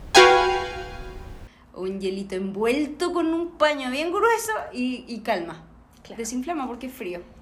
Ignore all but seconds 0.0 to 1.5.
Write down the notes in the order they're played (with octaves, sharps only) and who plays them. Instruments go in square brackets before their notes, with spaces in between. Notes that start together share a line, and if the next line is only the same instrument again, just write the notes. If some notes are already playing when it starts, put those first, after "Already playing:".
[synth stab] F#4 B4 F5 G5 G#5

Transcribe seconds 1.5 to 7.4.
un hielito envuelto con un paño bien grueso y, y calma. Claro. Desinflama porque es frío.